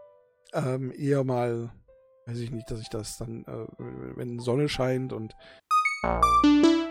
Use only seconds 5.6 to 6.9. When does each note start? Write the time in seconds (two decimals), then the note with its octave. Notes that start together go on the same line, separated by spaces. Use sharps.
5.71 D#6
5.85 C#7
6.03 A#1
6.22 D6
6.44 D4
6.63 E4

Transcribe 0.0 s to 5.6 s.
Ähm, eher mal weiß ich nicht, dass ich das dann, äh, wenn Sonne scheint und